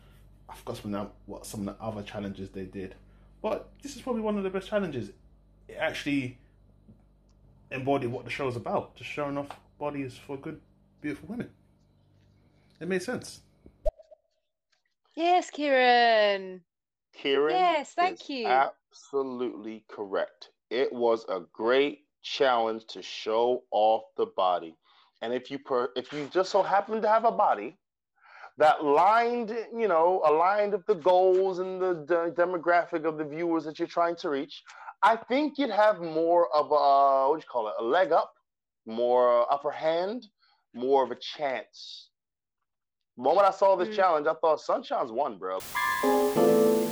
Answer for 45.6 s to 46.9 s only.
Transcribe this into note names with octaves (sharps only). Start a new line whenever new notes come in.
B5 C6 D6 G#6 A6 C7
C4 G#4 D5
E3 A3 B3 F4 A4 D5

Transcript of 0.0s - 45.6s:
I forgot some of the, what some of the other challenges they did. But this is probably one of the best challenges. It actually embodied what the show's about, just showing off bodies for good, beautiful women. It made sense. Yes, Kieran. Kieran. Yes, thank is you. absolutely correct. It was a great challenge to show off the body. And if you per, if you just so happen to have a body that lined, you know, aligned with the goals and the, demographic of the viewers that you're trying to reach, I think you'd have more of a what do you call it, a leg up, more upper hand, more of a chance. The moment I saw this Mm. challenge, I thought Sunshine's won, bro.